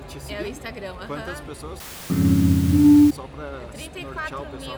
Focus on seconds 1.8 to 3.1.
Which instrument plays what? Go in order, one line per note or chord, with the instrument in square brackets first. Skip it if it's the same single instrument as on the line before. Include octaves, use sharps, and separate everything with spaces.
[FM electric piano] F2 G#2 C#3
[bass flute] D4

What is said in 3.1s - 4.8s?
Só pra nortear 34 o pessoal.